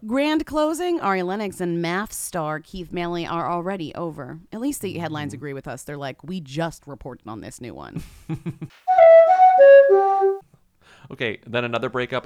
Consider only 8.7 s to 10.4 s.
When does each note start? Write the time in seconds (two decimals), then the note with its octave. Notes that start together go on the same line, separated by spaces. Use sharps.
8.88 F#5
8.98 E5
9.28 F#5
9.59 C#5
9.89 G4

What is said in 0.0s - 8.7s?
Grand closing. Ari Lennox and math star Keith Manley are already over. At least the Mm-hmm. headlines agree with us. They're like, we just reported on this new one.